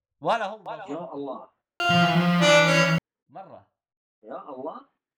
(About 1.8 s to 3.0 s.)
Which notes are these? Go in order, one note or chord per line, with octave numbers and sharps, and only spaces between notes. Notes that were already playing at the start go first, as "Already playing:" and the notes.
Already playing: F4
F3
E3
F3
E3 D4
C#4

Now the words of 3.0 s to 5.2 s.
مرة. يا الله.